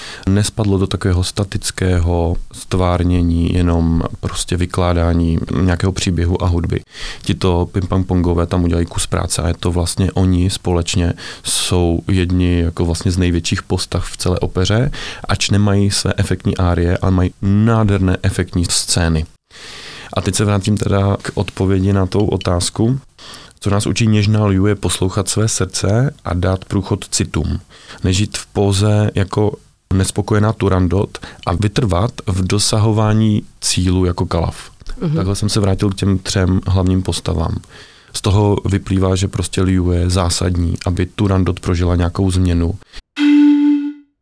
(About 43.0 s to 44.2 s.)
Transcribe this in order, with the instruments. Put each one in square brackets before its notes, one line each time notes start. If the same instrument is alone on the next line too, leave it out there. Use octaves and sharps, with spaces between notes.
[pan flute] D4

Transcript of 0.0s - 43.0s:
nespadlo do takového statického stvárnění, jenom prostě vykládání nějakého příběhu a hudby. Tito ping-pong-pongové tam udělají kus práce a je to vlastně oni společně jsou jedni jako vlastně z největších postav v celé opeře, ač nemají své efektní árie, ale mají nádherné efektní scény. A teď se vrátím teda k odpovědi na tou otázku. Co nás učí něžná Liu je poslouchat své srdce a dát průchod citům. Nežít v póze jako nespokojená Turandot a vytrvat v dosahování cílu jako Kalaf. Uh-huh. Takhle jsem se vrátil k těm třem hlavním postavám. Z toho vyplývá, že prostě Liu je zásadní, aby Turandot prožila nějakou změnu,